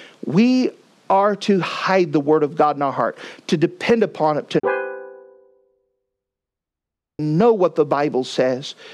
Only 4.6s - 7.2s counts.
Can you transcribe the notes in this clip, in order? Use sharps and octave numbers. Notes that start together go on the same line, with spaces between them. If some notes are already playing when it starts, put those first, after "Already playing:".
G4 B4 C5 G#5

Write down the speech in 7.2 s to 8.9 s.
know what the Bible says,